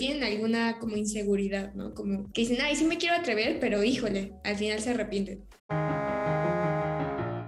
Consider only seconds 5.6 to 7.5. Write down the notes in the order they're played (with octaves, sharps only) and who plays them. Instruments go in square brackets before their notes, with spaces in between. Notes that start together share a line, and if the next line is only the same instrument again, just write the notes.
[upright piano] D#2 D#3 [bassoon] G#3
[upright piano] C#2 C#3
C2 C3
D#2 D#3
F2 F3
D#2 D#3
D#2 D#3
C#2 C#3
A#1 A#2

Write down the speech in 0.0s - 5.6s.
tienen alguna como inseguridad, ¿no? Como que dicen, ay, sí me quiero atrever, pero híjole, al final se arrepienten.